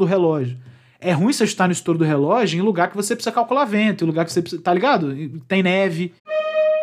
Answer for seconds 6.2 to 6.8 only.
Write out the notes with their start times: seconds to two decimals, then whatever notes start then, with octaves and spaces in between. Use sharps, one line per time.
6.29 D#5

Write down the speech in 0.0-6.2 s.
do relógio. É ruim você chutar no estouro do relógio em lugar que você precisa calcular vento, em lugar que você precisa. Tá ligado? Tem neve,